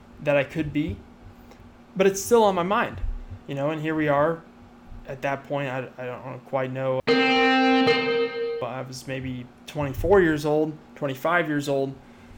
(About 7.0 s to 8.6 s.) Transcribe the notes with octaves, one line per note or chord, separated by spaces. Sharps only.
C4 A#4
C4 A#4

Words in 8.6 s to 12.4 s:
I was maybe 24 years old, 25 years old.